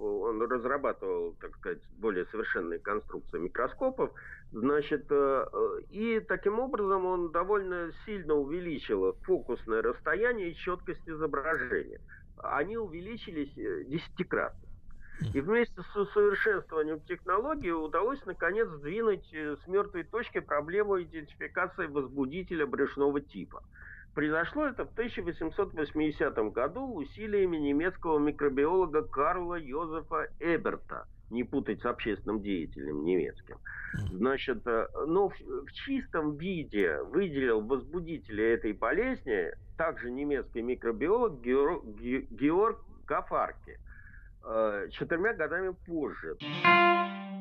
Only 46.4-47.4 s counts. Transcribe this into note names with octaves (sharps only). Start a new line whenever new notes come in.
D3
F3
G3 F4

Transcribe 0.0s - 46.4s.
Он разрабатывал, так сказать, более совершенные конструкции микроскопов. Значит, э, и таким образом он довольно сильно увеличил фокусное расстояние и четкость изображения. Они увеличились десятикратно. И вместе с усовершенствованием технологии удалось наконец сдвинуть с мертвой точки проблему идентификации возбудителя брюшного типа. Произошло это в 1880 году усилиями немецкого микробиолога Карла Йозефа Эберта, не путать с общественным деятелем немецким. Значит, э, но в, в чистом виде выделил возбудителя этой болезни также немецкий микробиолог Георг Гафарки– Э, четырьмя годами позже,